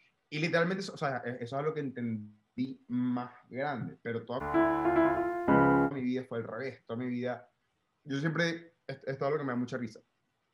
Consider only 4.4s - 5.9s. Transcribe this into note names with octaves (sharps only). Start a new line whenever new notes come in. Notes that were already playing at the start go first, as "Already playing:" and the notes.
Already playing: D2 D3
E4
F4
E4
F4
F4
C#2 C#3 F3 G#3 B4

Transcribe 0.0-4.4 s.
Y literalmente, eso, o sea, e, eso es lo que entendí más grande, pero toda